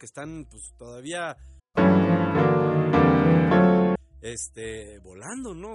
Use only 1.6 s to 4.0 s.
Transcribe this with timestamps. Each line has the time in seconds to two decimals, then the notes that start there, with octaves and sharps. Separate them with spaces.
1.77 G2 E3 F#3 A3 C#4
2.06 F3
2.35 D3 E3 F#3 A#3 D4
2.64 D#3
2.93 F2 D3 E3 G3 A#3 D4
3.22 E3
3.51 F#3 A3 C4 F4 A4 C#5